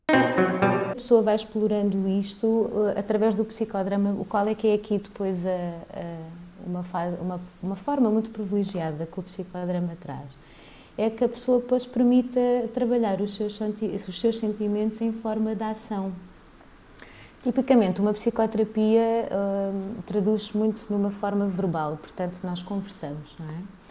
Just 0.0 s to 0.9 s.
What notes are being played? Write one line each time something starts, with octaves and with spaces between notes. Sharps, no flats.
D#4
B2 C4
F#3
B2 G3